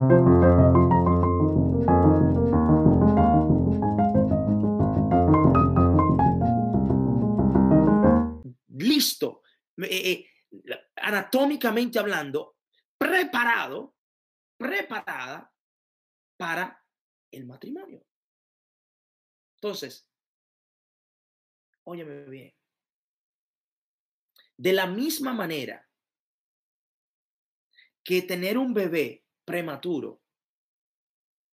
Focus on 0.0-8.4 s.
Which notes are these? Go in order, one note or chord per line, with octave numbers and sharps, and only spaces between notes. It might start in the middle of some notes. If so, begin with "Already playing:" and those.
Already playing: C3
F3 C5
F2
F2 C5
C3 D#5
F3 C6
F2 A#5
F2 C6
F2 C6
D#3
F1
A#3
F2 G#5
D#3
F1
A#3
D#2
D#3
F1
G#3
D#2 F5
D#3
F1
G#3
G#2 G#5
G#3 F5
G#1 C5
G#1 D#5
G#2
G#3
G#1
G#1
F2 F5
D#3
C6
F1
D#6
F1
F2 D#6
D#3
C6
F1
G#5
F1
A#2 F5
G#3
C2
C2
A#2
G#3
C2
C2
D#3 D#5
G#3
D#2 C5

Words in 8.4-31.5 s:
listo, eh, eh, anatómicamente hablando, preparado, preparada para el matrimonio. Entonces, óyeme bien, De la misma manera que tener un bebé prematuro